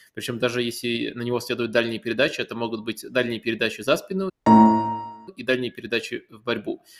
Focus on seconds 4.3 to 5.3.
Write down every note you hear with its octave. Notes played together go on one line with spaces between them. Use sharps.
A2 A#5